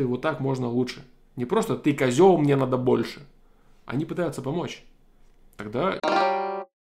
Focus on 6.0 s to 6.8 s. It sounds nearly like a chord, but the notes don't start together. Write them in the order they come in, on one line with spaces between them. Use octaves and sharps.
D#3 G3 F4 G4 F#3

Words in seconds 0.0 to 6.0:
и вот так можно лучше. Не просто ты козел, мне надо больше. Они пытаются помочь. Тогда,